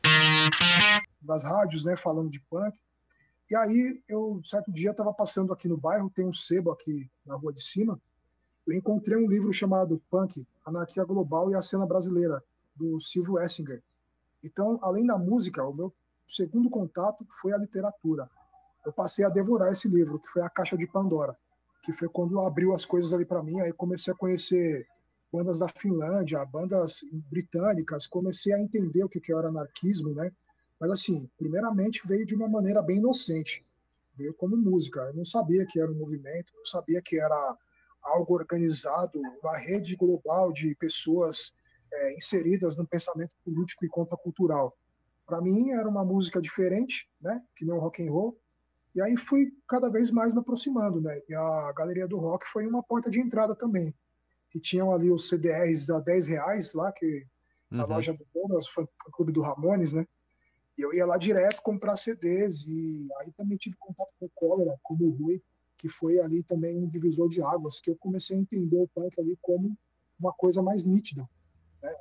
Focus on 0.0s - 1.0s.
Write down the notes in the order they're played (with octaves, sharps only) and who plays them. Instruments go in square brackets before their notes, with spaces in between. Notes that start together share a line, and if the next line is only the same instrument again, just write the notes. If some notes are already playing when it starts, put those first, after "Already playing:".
[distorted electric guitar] D#3
F3
G#3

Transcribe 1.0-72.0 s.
das rádios, né, falando de punk. E aí, eu, certo dia, estava passando aqui no bairro, tem um sebo aqui na rua de cima, eu encontrei um livro chamado Punk, Anarquia Global e a Cena Brasileira, do Silvio Essinger. Então, além da música, o meu segundo contato foi a literatura. Eu passei a devorar esse livro, que foi A Caixa de Pandora, que foi quando abriu as coisas ali para mim, aí comecei a conhecer bandas da Finlândia, bandas britânicas, comecei a entender o que, que era anarquismo, né? Mas, assim, primeiramente veio de uma maneira bem inocente. Veio como música. Eu não sabia que era um movimento, não sabia que era algo organizado, uma rede global de pessoas é, inseridas no pensamento político e contracultural. Para mim era uma música diferente, né, que nem o rock and roll. E aí fui cada vez mais me aproximando, né? E a Galeria do Rock foi uma porta de entrada também, que tinham ali os CDRs da 10 reais lá, que na uhum. loja do Douglas, fã clube do Ramones, né? E eu ia lá direto comprar CDs, e aí também tive contato com o Cólera, como o Rui, que foi ali também um divisor de águas, que eu comecei a entender o punk ali como uma coisa mais nítida. Né?